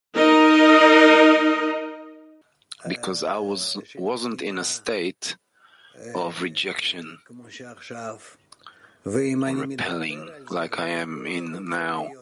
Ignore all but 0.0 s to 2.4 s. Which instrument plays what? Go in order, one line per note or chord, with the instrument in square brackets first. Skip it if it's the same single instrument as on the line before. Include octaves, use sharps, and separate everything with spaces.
[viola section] D#4 A#4 D#5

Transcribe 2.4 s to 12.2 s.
Because I was, wasn't in a state of rejection, repelling like I am in now.